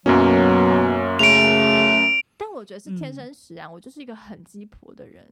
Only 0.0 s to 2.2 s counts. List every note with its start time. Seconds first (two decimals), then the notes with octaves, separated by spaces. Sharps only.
0.06 F#2 B2 F#3 A#3 C#4
1.19 C#3 A3 D7 F7